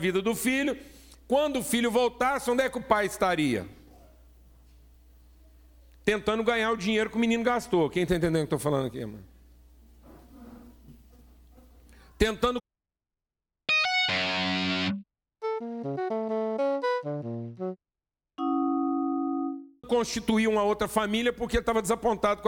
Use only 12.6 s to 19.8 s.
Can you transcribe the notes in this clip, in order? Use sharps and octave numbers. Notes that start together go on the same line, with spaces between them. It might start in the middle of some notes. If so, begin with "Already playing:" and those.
D#5
F#5
F#2
A4
A#3
C#3
F#4
A3
A3
C#4
B4
D3
A#2
F#3
C#4 E4 F#5 D#6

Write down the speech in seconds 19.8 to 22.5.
constituir uma outra família porque estava desapontado com